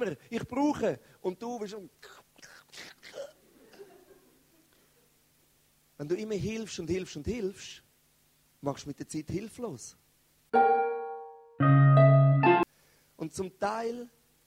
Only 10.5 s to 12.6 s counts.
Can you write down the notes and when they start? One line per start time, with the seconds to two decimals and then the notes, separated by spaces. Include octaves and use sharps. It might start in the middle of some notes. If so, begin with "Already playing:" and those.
10.53 A#4 C#5 G5
11.60 C#3 D#5
11.97 E5
12.43 F4 F5 G#5 A5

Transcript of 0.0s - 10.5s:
mir, ich brauche. Und du bist Wenn du immer hilfst und hilfst und hilfst, machst du mit der Zeit hilflos.